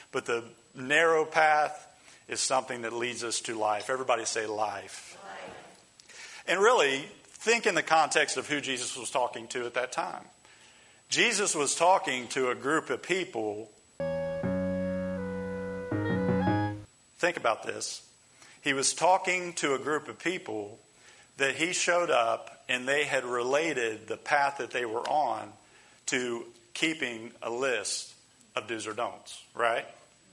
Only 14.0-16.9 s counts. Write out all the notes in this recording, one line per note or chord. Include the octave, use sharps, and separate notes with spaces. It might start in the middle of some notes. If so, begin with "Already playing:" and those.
Already playing: E2 C#5
F#2 C#5
B4
G#2 A#4
A#4
F#2
B4
F#2
G#5
G#2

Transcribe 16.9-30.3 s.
Think about this. He was talking to a group of people that he showed up and they had related the path that they were on to keeping a list of do's or don'ts, right?